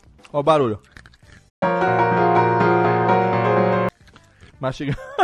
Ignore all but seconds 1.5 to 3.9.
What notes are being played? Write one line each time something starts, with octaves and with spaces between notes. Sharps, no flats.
F3 A#4 C#5
F#4 A#4
A#2
F#4 A#4
F3
F4 G#4
A#2 F#4 A#4
F3 F4 G#4
A#2 F4 G#4
C5
F#3 F#4 A#4
A#2
G#4 C5
F#3
C5